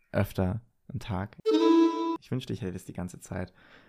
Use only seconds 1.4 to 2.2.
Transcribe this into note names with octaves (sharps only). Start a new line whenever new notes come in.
A4
D#4
E4